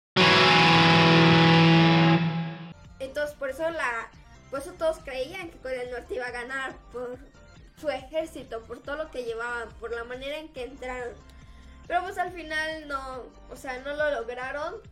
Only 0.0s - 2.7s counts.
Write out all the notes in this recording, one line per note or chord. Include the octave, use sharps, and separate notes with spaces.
E3 F#3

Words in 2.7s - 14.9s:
Entonces por eso la por eso todos creían que Corea del Norte iba a ganar por su ejército, por todo lo que llevaban, por la manera en que entraron. Pero pues al final no, o sea, no lo lograron.